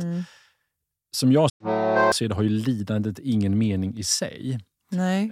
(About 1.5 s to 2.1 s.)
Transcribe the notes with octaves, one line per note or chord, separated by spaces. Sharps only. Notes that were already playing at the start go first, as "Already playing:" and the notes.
A2 F#3 A3
C5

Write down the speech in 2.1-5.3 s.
ser det har ju lidandet ingen mening i sig. Nej,